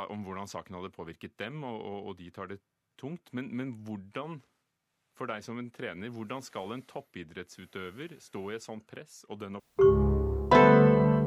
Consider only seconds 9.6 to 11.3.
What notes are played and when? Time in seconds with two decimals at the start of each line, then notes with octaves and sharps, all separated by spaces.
9.79 C#2 G#2 G4 C#6
10.51 D3 G3 A3 B3 A4 C5 E5 B5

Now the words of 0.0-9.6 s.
om hvordan saken hadde påvirket dem, og, og, og de tar det tungt. Men, men hvordan for deg som en trener, hvordan skal en toppidrettsutøver stå i et sånt press og den